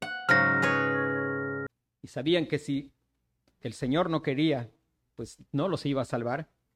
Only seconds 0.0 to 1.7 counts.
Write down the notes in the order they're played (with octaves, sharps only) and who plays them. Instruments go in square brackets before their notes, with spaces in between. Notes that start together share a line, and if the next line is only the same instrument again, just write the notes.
[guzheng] F#5
[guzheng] G#2 C#3 F#3 [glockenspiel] F6 A#6
[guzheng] G#4 B4 C#5